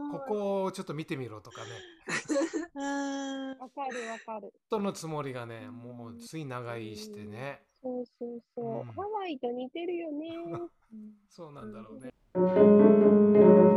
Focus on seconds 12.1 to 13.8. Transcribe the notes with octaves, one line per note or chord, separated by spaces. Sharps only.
F#3
G#3
A3
G#3
G#3
F#3
F#3